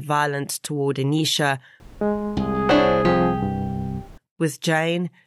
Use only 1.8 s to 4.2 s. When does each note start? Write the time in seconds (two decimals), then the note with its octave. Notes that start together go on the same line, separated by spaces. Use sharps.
2.01 G#3
2.37 C2 G#4
2.69 D4 E4 C5 C#5 F#5
3.05 F3 C4 G4
3.42 G2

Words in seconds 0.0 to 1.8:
violent toward Anisha,